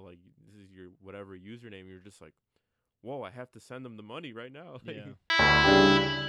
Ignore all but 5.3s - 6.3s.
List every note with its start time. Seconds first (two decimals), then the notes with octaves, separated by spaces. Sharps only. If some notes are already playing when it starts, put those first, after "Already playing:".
Already playing: E4
5.39 D2
5.64 C#3 G3 D4 G4